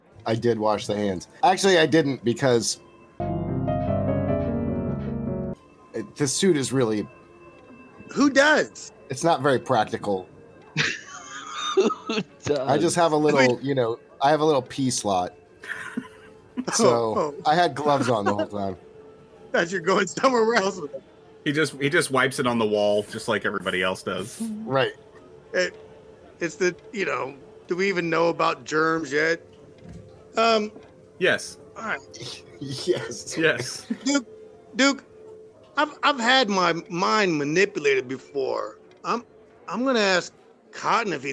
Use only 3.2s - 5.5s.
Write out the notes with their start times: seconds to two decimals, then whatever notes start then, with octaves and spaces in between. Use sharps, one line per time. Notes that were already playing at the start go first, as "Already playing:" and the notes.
Already playing: G1 F3 D#5 F5
3.28 E3
3.48 C3
3.68 G1 D#5 F5
3.87 G1 D5 E5
4.08 C#3 C#5 D#5
4.28 E2 D5 E5
4.48 A#3
4.68 F#3
4.87 C#2
5.07 A#3
5.27 F#3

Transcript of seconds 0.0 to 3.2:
I did wash the hands. Actually, I didn't because